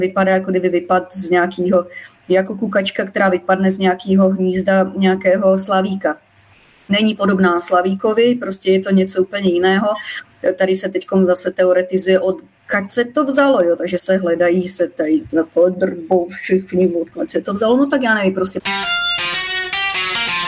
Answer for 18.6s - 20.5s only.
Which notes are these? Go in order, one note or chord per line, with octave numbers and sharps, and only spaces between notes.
G3
F5
F3
F#4
G4
F#3
A#3
F3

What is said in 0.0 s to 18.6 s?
vypadá, jako kdyby vypad z nějakého, jako kukačka, která vypadne z nějakého hnízda nějakého slavíka. Není podobná Slavíkovi, prostě je to něco úplně jiného. Tady se teď zase teoretizuje od odkud se to vzalo, jo, takže se hledají se tady na podrbou všichni, odkud se to vzalo, no tak já nevím, prostě